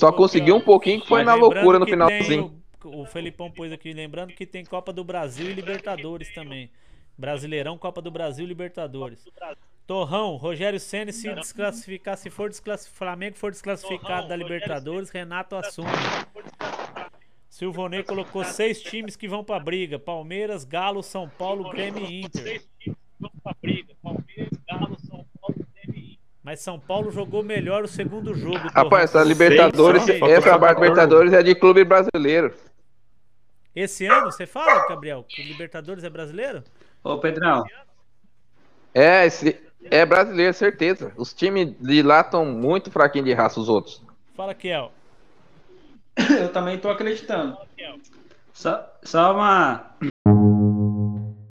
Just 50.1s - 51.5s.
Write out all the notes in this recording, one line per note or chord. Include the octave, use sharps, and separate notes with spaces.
G#2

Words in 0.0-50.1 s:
Só conseguiu um pouquinho que foi na loucura no que finalzinho. tem O, o Felipão pôs aqui, lembrando que tem Copa do Brasil e Libertadores também. Brasileirão, Copa do Brasil e Libertadores. Torrão, Rogério Senna se desclassificar, se for desclassificado, Flamengo for desclassificado da Libertadores, Renato assume. Silvonei colocou seis times que vão pra briga: Palmeiras, Galo, São Paulo, Grêmio e Inter. Mas São Paulo jogou melhor o segundo jogo. Rapaz, essa Libertadores, Seis, só. essa Libertadores é de clube brasileiro. Esse ano, você fala, Gabriel, que o Libertadores é brasileiro? Ô, Pedrão, É, esse, É brasileiro, certeza. Os times de lá estão muito fraquinhos de raça, os outros. Fala, Kiel. Eu também tô acreditando. Só, só uma.